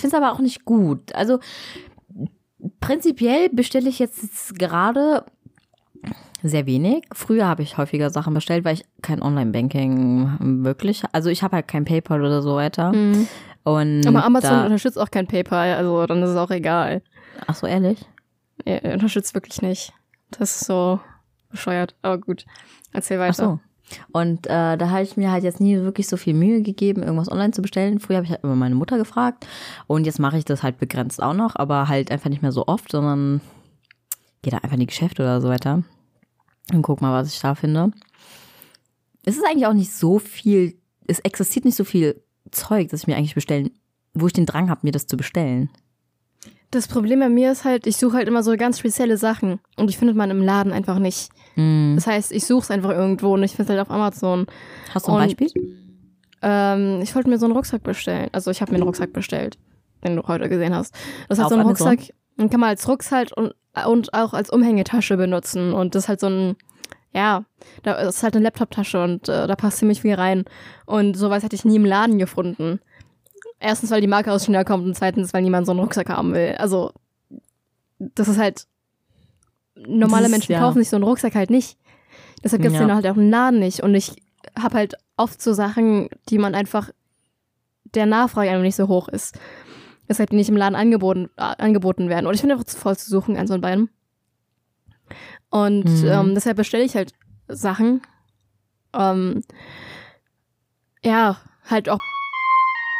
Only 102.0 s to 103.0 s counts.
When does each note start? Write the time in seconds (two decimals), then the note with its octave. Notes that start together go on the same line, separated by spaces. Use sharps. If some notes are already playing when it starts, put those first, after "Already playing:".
Already playing: C#6
102.33 C6
102.75 A#5